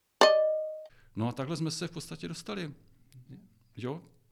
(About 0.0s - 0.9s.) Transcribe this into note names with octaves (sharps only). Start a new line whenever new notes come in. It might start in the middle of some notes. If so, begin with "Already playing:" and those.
D5 D#5